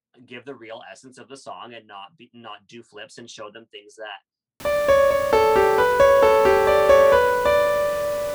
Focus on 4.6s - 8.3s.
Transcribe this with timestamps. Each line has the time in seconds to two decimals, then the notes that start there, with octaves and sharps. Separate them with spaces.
4.65 D5
4.88 C#5
5.11 C#5
5.33 A4
5.56 G4
5.78 B4
6.00 C#5
6.22 A4
6.45 G4
6.67 D5
6.89 C#5
7.12 B4
7.45 D5